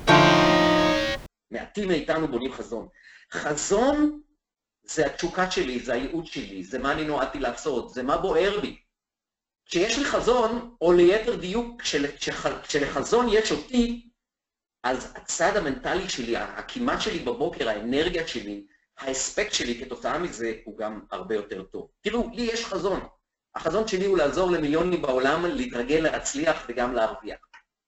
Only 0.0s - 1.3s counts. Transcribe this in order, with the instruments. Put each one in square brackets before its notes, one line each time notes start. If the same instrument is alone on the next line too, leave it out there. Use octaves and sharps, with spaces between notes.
[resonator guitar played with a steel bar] A2 D3 F3 [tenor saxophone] D#4 [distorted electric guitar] C#5 G5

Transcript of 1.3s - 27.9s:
מעטים מאיתנו בונים חזון. חזון זה התשוקה שלי, זה הייעוד שלי, זה מה אני נועדתי לעשות, זה מה בוער בי. כשיש לי חזון, או ליתר דיוק, כשלחזון יש אותי, אז הצד המנטלי שלי, הקימה שלי בבוקר, האנרגיה שלי, האספקט שלי כתוצאה מזה הוא גם הרבה יותר טוב. תראו, לי יש חזון. החזון שלי הוא לעזור למיליונים בעולם להתרגל, להצליח וגם להרוויח.